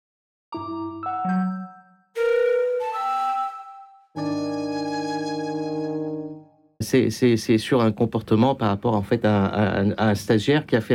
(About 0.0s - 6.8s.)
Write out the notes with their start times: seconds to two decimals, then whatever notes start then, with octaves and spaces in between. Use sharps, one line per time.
0.52 G2 E4 A#5 D6
1.03 F#5 E6
1.25 F#3 G6
2.16 A#4 B4
2.80 A5
2.94 G5 E6
4.16 G#1 D#3 D4 D5 G#5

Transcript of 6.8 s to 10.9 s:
c'est sur un comportement par rapport en fait à, à, un stagiaire qui a fait